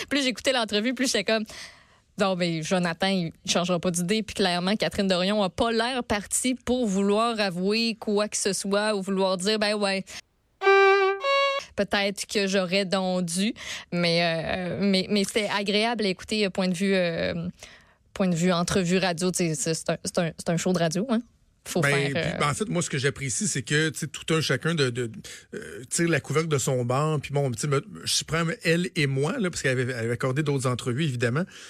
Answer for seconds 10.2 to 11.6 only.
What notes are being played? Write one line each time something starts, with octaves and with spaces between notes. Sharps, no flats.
G4
C#5